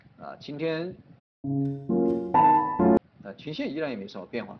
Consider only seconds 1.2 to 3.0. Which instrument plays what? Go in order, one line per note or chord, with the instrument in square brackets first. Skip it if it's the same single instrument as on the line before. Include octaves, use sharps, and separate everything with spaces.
[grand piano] C#3
F#3 A#3 C#4 F4
[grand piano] D#3 [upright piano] A5 B5
[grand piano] F#3 A3 C#4 F4